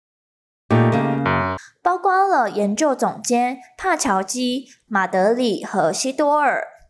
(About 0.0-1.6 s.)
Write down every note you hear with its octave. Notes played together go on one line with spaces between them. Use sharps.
A#2 A3 D#4 G4
C#3 A#3
F#2